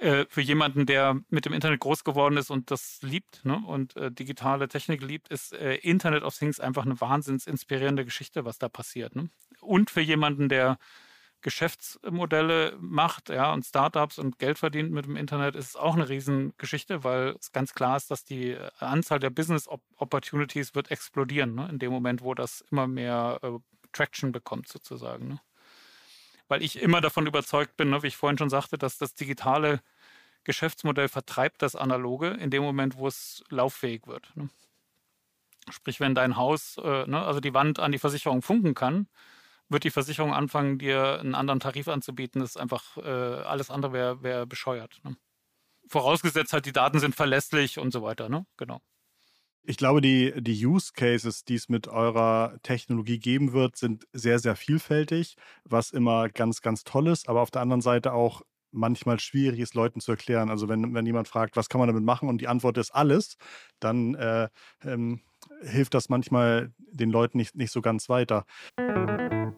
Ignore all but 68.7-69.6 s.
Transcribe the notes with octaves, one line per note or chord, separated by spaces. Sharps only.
B3
G#3
A2 F#3
G#3
E3 B3
A2 E4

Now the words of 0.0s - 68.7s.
äh, für jemanden, der mit dem Internet groß geworden ist und das liebt ne, und äh, digitale Technik liebt, ist äh, Internet of Things einfach eine wahnsinns inspirierende Geschichte, was da passiert. Ne? Und für jemanden, der Geschäftsmodelle macht, ja, und Startups und Geld verdient mit dem Internet, ist es auch eine Riesengeschichte, weil es ganz klar ist, dass die Anzahl der Business Opportunities wird explodieren, ne, in dem Moment, wo das immer mehr äh, Traction bekommt, sozusagen. Ne. Weil ich immer davon überzeugt bin, ne, wie ich vorhin schon sagte, dass das digitale Geschäftsmodell vertreibt das Analoge in dem Moment, wo es lauffähig wird. Ne. Sprich, wenn dein Haus, äh, ne, also die Wand an die Versicherung funken kann, wird die Versicherung anfangen, dir einen anderen Tarif anzubieten. Das ist einfach, äh, alles andere wäre wär bescheuert. Vorausgesetzt halt, die Daten sind verlässlich und so weiter? Genau. Ich glaube, die, die Use Cases, die es mit eurer Technologie geben wird, sind sehr, sehr vielfältig, was immer ganz, ganz toll ist, aber auf der anderen Seite auch manchmal schwierig ist, Leuten zu erklären. Also wenn, wenn jemand fragt, was kann man damit machen und die Antwort ist alles, dann äh, ähm, hilft das manchmal den Leuten nicht, nicht so ganz weiter.